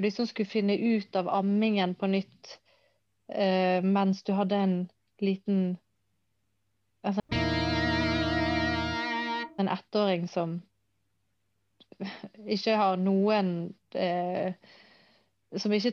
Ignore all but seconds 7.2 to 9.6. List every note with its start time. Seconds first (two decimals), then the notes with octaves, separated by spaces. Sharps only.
7.32 E2 A#2 A#3 D#4 E4